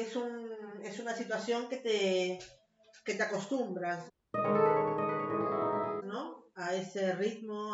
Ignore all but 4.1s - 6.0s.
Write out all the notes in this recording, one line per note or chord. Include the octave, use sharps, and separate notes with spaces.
D#5
D#3 G#3 C#4 C#5
A4
B4
C#5
C#5
D#5
B4
C#5
A2 E3 G#3 D#5
G#4
F#4
E4
D#4
E4
G#4